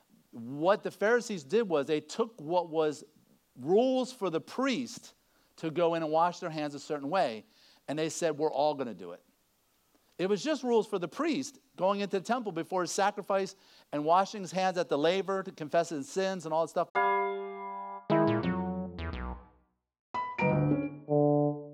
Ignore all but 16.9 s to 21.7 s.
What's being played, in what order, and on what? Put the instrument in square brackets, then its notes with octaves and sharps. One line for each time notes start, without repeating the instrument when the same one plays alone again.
[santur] G3 F5 G#5
[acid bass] D#3 [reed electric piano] G#3 E4
[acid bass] A#2
[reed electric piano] F2 [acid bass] F#3
[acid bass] E2
B1
[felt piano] B5
G1 B4 D#5 A#5 D7
D2
C#4
[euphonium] D3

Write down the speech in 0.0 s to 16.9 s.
what the Pharisees did was they took what was rules for the priest to go in and wash their hands a certain way, and they said, We're all going to do it. It was just rules for the priest going into the temple before his sacrifice and washing his hands at the laver to confess his sins and all that stuff